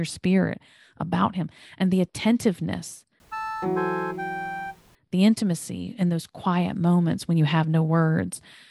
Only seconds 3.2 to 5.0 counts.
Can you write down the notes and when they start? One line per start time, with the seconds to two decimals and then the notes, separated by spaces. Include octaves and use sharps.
3.32 A5 E6
3.62 E3 F#3
3.76 A4 C5 G#5
4.18 G5